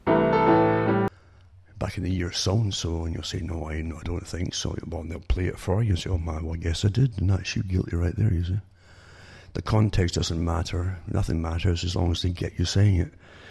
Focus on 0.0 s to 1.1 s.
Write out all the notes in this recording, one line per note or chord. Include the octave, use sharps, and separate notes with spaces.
C2 C3 E3 A3
A4
A2 E3 A3
A2 G3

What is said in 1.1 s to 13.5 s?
back in the year so and so. And you'll say, No, I, no, I don't think so. Well, they'll play it for you and say, Oh, my, well, I guess I did. And that's you guilty right there, you see. The context doesn't matter. Nothing matters as long as they get you saying it.